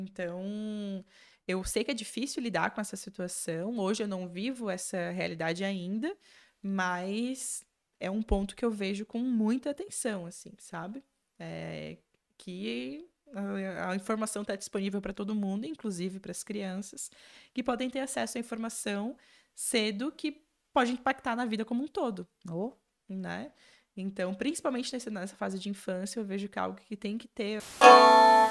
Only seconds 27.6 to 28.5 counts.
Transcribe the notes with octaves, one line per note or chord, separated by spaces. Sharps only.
A3 B3 C#4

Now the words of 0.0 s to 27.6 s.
Então, eu sei que é difícil lidar com essa situação. Hoje eu não vivo essa realidade ainda, mas é um ponto que eu vejo com muita atenção, assim, sabe? É, que a, a informação está disponível para todo mundo, inclusive para as crianças, que podem ter acesso à informação cedo que pode impactar na vida como um todo Oh, né? Então, principalmente nessa, fase de infância, eu vejo que é algo que tem que ter